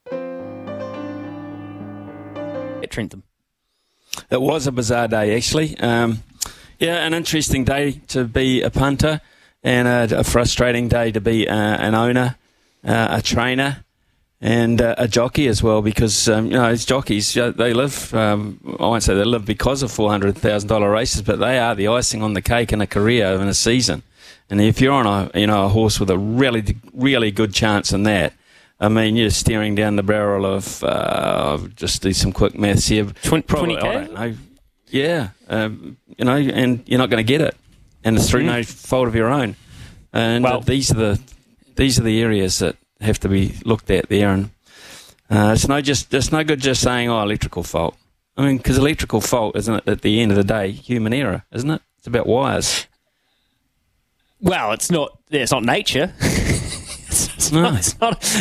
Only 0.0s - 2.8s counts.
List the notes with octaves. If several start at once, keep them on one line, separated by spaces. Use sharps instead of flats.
B4
F3 C4 C5
G#1
G#2 D5
C5
G#1 D4 D5
E3
G#1
G#2
G#1
E3 D4 D5
C4 C5